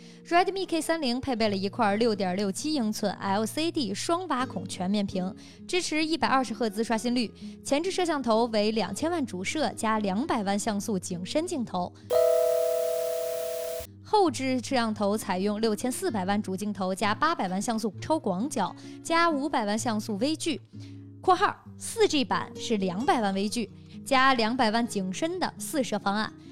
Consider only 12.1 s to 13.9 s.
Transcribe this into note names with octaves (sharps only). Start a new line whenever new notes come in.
B4 D#5 E5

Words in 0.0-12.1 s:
Redmi K 3 0配备了一块六点六七英寸 LCD 双挖孔全面屏，支持一百二十赫兹刷新率，前置摄像头为两千万主摄加两百万像素景深镜头。